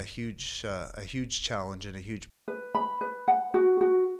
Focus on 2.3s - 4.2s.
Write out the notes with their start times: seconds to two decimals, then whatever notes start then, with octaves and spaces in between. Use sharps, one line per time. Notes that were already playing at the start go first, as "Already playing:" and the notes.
2.48 B4
2.75 B5
3.01 B4
3.28 F#5
3.54 F#4
3.81 F#4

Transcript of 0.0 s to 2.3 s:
huge, uh, a huge challenge and a huge